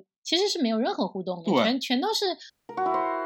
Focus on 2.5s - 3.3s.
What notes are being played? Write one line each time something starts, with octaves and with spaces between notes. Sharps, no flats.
A#4
F#4
E4
C5